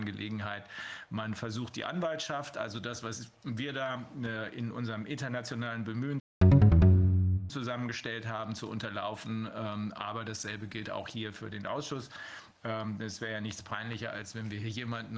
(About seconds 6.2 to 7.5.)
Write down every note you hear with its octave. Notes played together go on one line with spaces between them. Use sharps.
F#2
C#3
G#2
E2
F#2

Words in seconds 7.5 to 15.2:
zusammengestellt haben, zu unterlaufen. Ähm, aber dasselbe gilt auch hier für den Ausschuss. Ähm, es wäre ja nichts peinlicher, als wenn wir hier jemanden